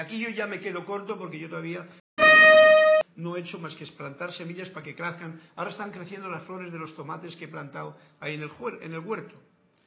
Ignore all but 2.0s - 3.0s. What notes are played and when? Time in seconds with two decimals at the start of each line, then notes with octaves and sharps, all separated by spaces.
2.20 D#5